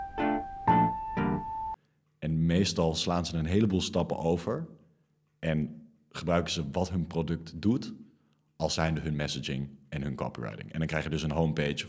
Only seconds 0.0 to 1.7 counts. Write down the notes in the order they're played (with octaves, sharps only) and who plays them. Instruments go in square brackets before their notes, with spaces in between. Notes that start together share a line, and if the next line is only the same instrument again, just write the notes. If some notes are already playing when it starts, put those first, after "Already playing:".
Already playing: [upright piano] G5
[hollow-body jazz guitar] A3 D4 F4 A4
[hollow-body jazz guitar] A#2 F3 A3 D4 A4 [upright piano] A5
[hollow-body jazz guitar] E2 D3 G3 A#3